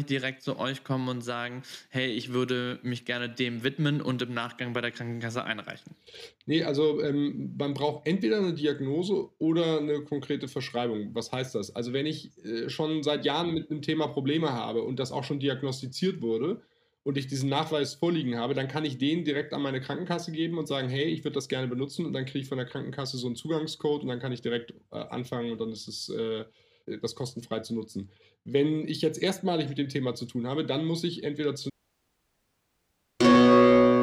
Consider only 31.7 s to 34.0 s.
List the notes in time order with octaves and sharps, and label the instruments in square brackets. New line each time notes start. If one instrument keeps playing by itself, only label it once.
[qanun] B2 C#5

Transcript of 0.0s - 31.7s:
ich direkt zu euch kommen und sagen, hey, ich würde mich gerne dem widmen und im Nachgang bei der Krankenkasse einreichen? Nee, also ähm, man braucht entweder eine Diagnose oder eine konkrete Verschreibung. Was heißt das? Also wenn ich äh, schon seit Jahren mit einem Thema Probleme habe und das auch schon diagnostiziert wurde, und ich diesen Nachweis vorliegen habe, dann kann ich den direkt an meine Krankenkasse geben und sagen, hey, ich würde das gerne benutzen und dann kriege ich von der Krankenkasse so einen Zugangscode und dann kann ich direkt äh, anfangen und dann ist es äh, das kostenfrei zu nutzen. Wenn ich jetzt erstmalig mit dem Thema zu tun habe, dann muss ich entweder zu